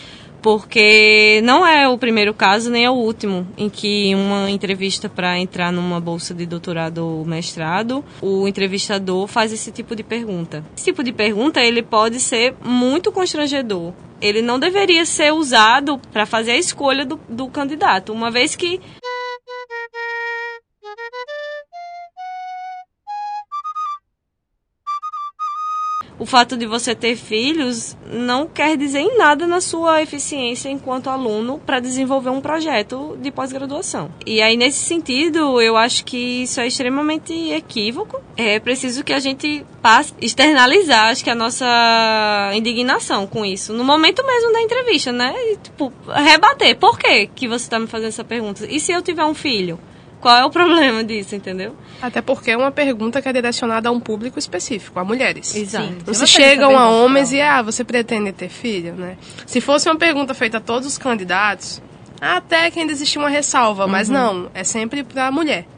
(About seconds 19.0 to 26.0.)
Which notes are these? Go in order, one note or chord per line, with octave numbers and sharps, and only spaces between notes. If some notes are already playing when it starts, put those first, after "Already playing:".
B4
B4
A#4
A#4
G#4
A#4
B4
D5
F5
F#5
G#5
D6
D#6
D#6
D6
D6
D#6
D#6
D6
D#6
D6
D#6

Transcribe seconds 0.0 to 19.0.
porque não é o primeiro caso nem é o último em que uma entrevista para entrar numa bolsa de doutorado ou mestrado, o entrevistador faz esse tipo de pergunta. Esse tipo de pergunta ele pode ser muito constrangedor. Ele não deveria ser usado para fazer a escolha do, do candidato, uma vez que